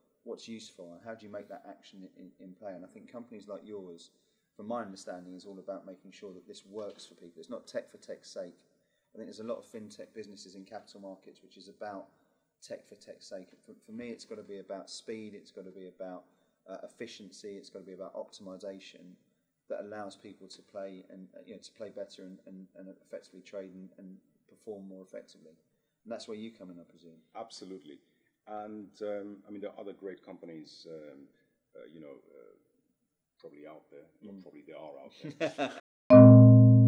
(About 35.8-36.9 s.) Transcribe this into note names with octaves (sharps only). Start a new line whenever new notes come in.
A#2 G#3 C4 D#5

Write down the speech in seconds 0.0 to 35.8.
what's useful and how do you make that action in, in play. And I think companies like yours, from my understanding, is all about making sure that this works for people. It's not tech for tech's sake. I think there's a lot of fintech businesses in capital markets which is about tech for tech's sake. For, for me, it's got to be about speed, it's got to be about uh, efficiency, it's got to be about optimization that allows people to play and you know to play better and, and, and effectively trade and, and, perform more effectively. And that's where you come in, I presume. Absolutely. And um, I mean, there are other great companies, um, uh, you know, uh, probably out there. Mm. probably they are out